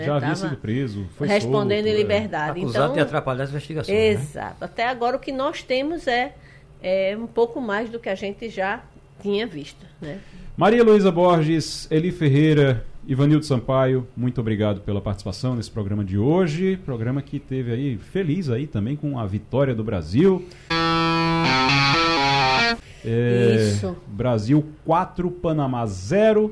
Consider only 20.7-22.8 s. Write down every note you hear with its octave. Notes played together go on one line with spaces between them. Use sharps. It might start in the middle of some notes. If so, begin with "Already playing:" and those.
Already playing: E3
C3
C#3
E3
C#3
C3
A#3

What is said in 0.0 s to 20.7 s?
Já havia Tava sido preso, foi Respondendo solto, em é. liberdade. Acusado então, de atrapalhar as investigações, né? Exato. Né? Até agora, o que nós temos é, é um pouco mais do que a gente já tinha visto, né? Maria Luísa Borges, Eli Ferreira, Ivanildo Sampaio, muito obrigado pela participação nesse programa de hoje. Programa que teve aí, feliz aí também com a vitória do Brasil.